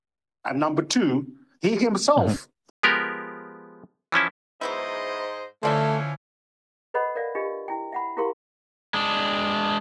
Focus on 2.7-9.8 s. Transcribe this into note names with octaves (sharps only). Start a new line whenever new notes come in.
F3 G#3 B3 G4 A#4
E3 F3 C#4 E4
G#2 F#3 B3 E4 C5 D#5
D3 E3 F3 A3 C#4 C5 D5 E5
A4 B4 C5 D#5 F#5 B5
A#4 D5 E5 F5
D4 F4 G4 D#5
E4 G5
E5 F#5 B5
E4 F4 G4 A#4 F5 C6
G#3 D4